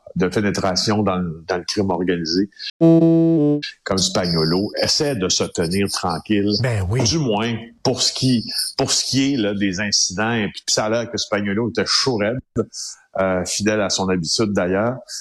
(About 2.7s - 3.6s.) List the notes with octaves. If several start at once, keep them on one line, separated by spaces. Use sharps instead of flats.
E3
E3
D3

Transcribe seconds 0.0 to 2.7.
de pénétration dans, dans, le crime organisé